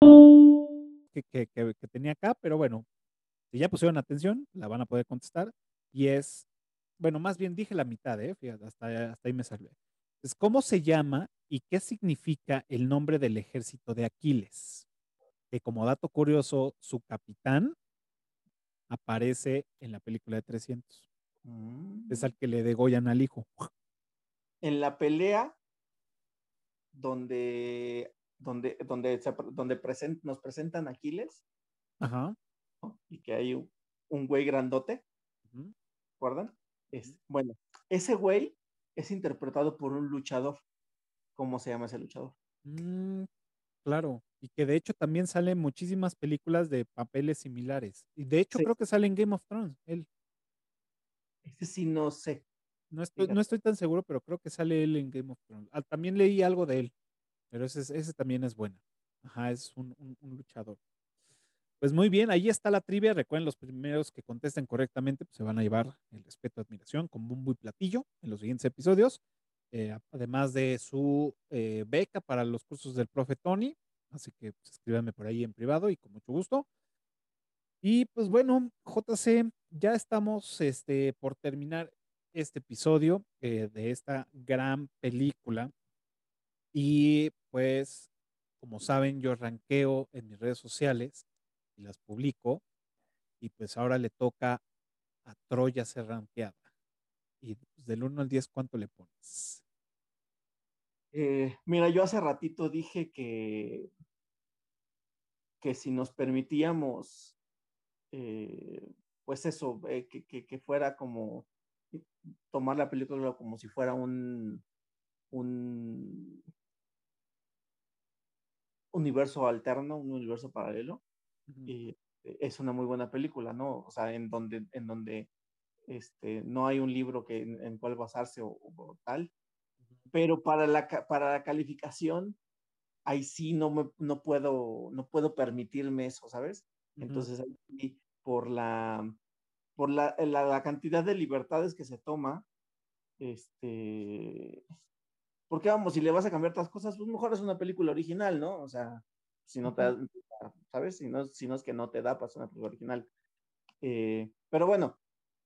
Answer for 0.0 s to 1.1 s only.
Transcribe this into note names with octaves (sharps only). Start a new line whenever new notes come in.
D4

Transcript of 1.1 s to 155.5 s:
que, que, que, tenía acá, pero bueno, si ya pusieron atención, la van a poder contestar. Y es, bueno, más bien dije la mitad, ¿eh? Fíjate, hasta, hasta ahí me salvé. Es cómo se llama y qué significa el nombre del ejército de Aquiles. Que como dato curioso, su capitán aparece en la película de 300. Es al mm. que le degollan al hijo en la pelea donde, donde, donde, donde nos presentan Aquiles. Y que hay un, güey grandote. ¿Recuerdan? Es, bueno, ese güey es interpretado por un luchador. ¿Cómo se llama ese luchador? Mm, claro, y que de hecho también sale en muchísimas películas de papeles similares. Y de hecho creo que sale en Game of Thrones, él. Ese sí no sé. No estoy, no estoy tan seguro, pero creo que sale él en Game of Thrones. Ah, también leí algo de él, pero ese, ese también es bueno. Ajá, es un, luchador. Pues muy bien, ahí está la trivia. Recuerden, los primeros que contesten correctamente pues se van a llevar el respeto, admiración con bombo y platillo en los siguientes episodios. Eh, además de su eh, beca para los cursos del profe Tony. Así que pues, escríbanme por ahí en privado y con mucho gusto. Y pues bueno, JC, ya estamos este, por terminar este episodio eh, de esta gran película. Y pues, como saben, yo ranqueo en mis redes sociales y las publico. Y pues ahora le toca a Troya ser ranqueada. Y pues, del 1 al 10, ¿cuánto le pones? Eh, mira, yo hace ratito dije que, que si nos permitíamos, eh, pues eso, que, que, fuera como tomar la película como si fuera un, un universo alterno, un universo paralelo. Y es una muy buena película, ¿no? O sea, en donde, en donde este, no hay un libro que, en, cual basarse o, tal. Pero para la, para la calificación, ahí sí no, me, no, puedo, no puedo permitirme eso, ¿sabes? Entonces, ahí, por la, por la, la, cantidad de libertades que se toma, este, porque vamos, si le vas a cambiar otras cosas, pues mejor es una película original, ¿no? O sea, si no te ¿sabes? Si no, si no es que no te da para una película original. Eh, pero bueno,